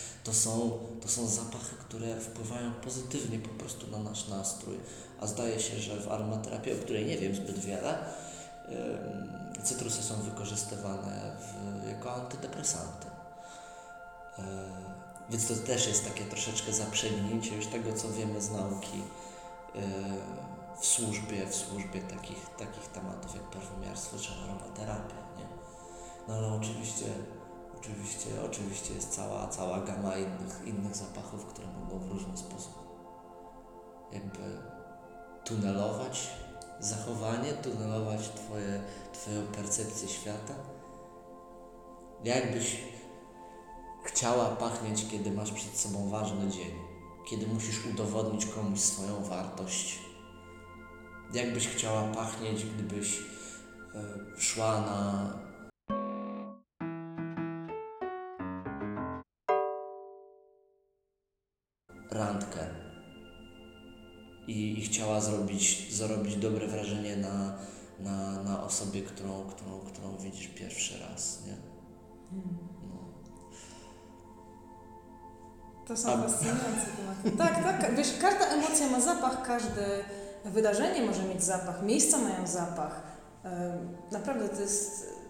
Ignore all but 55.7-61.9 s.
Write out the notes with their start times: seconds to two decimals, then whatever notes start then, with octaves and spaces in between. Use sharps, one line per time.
55.90 G#3 B3 C#5 C#6
56.81 E3
57.18 E3
57.37 E3
57.68 A4
58.01 F#4
58.39 F#2
58.65 C#2
58.81 G#2
58.96 F1
59.48 G4 A4 D5 F#5 B5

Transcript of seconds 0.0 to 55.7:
To są, to są zapachy, które wpływają pozytywnie po prostu na nasz nastrój. A zdaje się, że w aromaterapii, o której nie wiem zbyt wiele, yy, cytrusy są wykorzystywane w, jako antydepresanty. Yy, więc to też jest takie troszeczkę zaprzęgnięcie już tego, co wiemy z nauki yy, w służbie, w służbie takich, takich tematów jak perfumiarstwo czy aromaterapia, nie? No ale oczywiście, oczywiście, oczywiście jest cała, cała gama innych, innych zapachów, które mogą w różny sposób jakby tunelować zachowanie, tunelować twoje, Twoją percepcję świata. Jakbyś chciała pachnieć, kiedy masz przed sobą ważny dzień, kiedy musisz udowodnić komuś swoją wartość. Jakbyś chciała pachnieć, gdybyś y, szła na